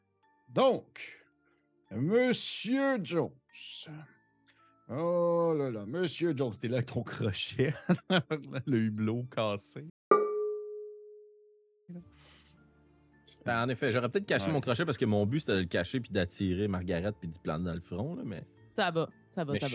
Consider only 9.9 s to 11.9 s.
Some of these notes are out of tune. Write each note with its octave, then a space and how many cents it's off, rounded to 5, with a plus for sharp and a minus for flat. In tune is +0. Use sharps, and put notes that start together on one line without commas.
G#4 +20